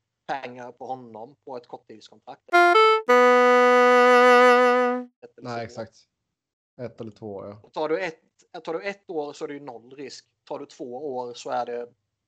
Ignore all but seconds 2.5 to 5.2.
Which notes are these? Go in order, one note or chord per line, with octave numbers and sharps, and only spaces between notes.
F4
A4
B3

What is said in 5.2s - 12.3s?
Ett nej år. exakt. Ett eller två, ja. Och Tar du, ett, tar du ett år så är det ju noll risk. Tar du två år så är det